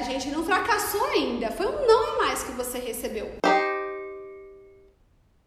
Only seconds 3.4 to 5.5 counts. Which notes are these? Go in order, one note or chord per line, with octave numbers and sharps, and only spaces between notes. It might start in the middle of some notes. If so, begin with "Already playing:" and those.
D#4 G4 C5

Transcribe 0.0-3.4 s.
A gente não fracassou ainda. Foi um não a mais que você recebeu.